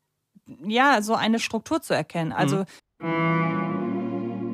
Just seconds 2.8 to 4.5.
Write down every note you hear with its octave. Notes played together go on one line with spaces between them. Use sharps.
A#2 E3 G3 A#3 C#4 F4